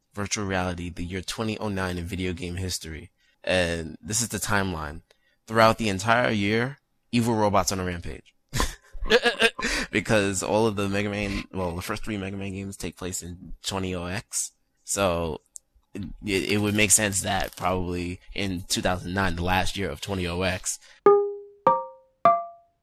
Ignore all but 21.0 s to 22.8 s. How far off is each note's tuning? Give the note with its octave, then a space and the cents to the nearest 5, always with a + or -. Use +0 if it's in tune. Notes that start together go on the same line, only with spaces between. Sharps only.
G#4 -40 G#5 -25
C5 +10 A#5 +0 D6 +0
F5 -30 D6 +0